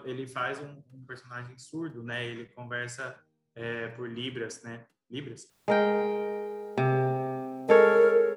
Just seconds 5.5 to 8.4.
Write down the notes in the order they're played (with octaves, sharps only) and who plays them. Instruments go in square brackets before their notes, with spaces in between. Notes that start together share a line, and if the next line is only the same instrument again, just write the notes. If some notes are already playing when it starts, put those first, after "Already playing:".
[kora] G#3 A#4 G5
C3
[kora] G#3 A4 C#5 [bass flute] A#4